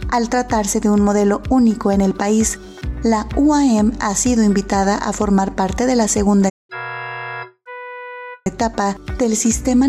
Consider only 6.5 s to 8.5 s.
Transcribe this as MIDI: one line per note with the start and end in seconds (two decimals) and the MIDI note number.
6.71 7.42 47
6.71 7.42 70
6.71 7.42 77
6.71 7.42 88
6.71 7.42 92
7.66 8.33 71